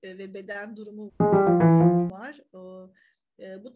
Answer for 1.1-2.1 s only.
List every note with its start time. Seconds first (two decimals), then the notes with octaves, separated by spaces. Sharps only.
1.20 G#3
1.32 G3
1.47 F3
1.60 E3
1.80 F3